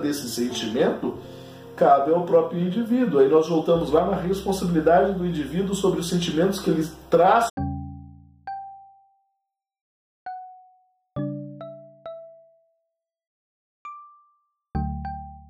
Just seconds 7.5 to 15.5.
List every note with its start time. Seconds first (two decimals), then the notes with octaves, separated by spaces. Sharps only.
7.57 E2 C#3 G3 C#4 G5
8.47 G5
10.26 F#5
11.16 C#3 G3 D4 D5
11.61 E5
12.06 E5
13.85 D6
14.75 D2 D3 F#3 A3 G5
15.05 G5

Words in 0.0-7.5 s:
desse sentimento, cabe ao próprio indivíduo. Aí nós voltamos lá na responsabilidade do indivíduo sobre os sentimentos que ele traz